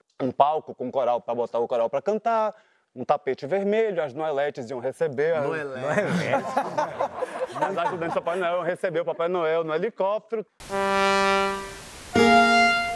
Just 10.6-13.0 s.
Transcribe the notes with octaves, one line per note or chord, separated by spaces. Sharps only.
G3
A#3 G#4 A#4 F5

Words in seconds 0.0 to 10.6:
um palco com coral para botar o coral para cantar, um tapete vermelho, as noeletes iam receber. as- As ajudantes do Papai Noel receber o Papai Noel no helicóptero,